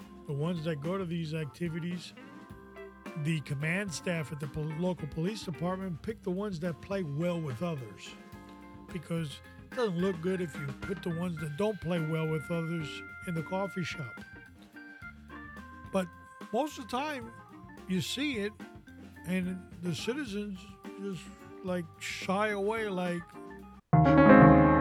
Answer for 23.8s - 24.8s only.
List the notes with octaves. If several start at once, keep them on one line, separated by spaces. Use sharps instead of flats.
D#2
C#4
D#3
C#4
G#3 C4
D#2